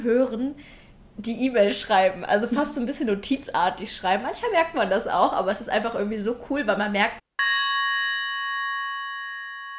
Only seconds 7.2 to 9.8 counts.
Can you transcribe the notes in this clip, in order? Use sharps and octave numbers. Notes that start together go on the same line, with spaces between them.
C#6 G#6 A#6 F#7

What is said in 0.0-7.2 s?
Hören die E-Mail schreiben. Also fast so ein bisschen notizartig schreiben. Manchmal merkt man das auch, aber es ist einfach irgendwie so cool, weil man merkt